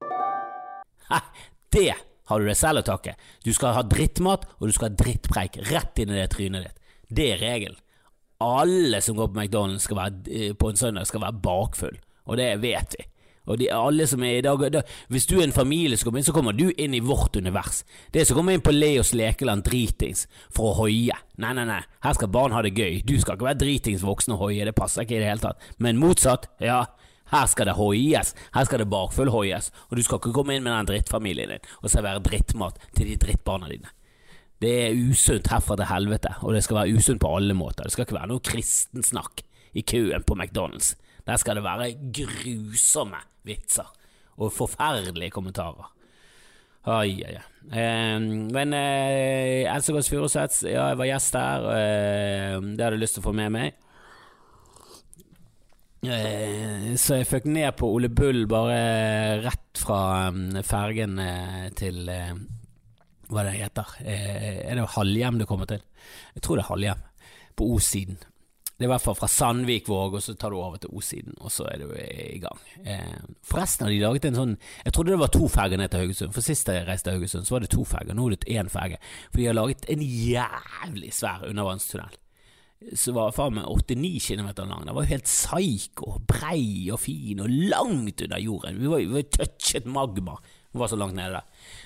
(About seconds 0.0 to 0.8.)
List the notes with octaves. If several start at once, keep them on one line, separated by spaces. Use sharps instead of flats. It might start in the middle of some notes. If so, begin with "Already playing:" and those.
D5
F#5
G5